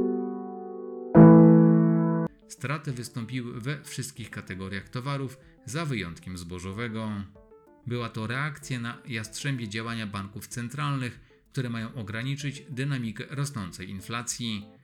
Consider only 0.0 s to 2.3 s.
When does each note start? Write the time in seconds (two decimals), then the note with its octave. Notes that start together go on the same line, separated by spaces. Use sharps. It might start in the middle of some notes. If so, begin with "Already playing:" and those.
Already playing: G3 B3 F#4 A4
1.15 E3 A3 E4 B4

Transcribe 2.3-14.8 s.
Straty wystąpiły we wszystkich kategoriach towarów, za wyjątkiem zbożowego. Była to reakcja na jastrzębie działania banków centralnych, które mają ograniczyć dynamikę rosnącej inflacji.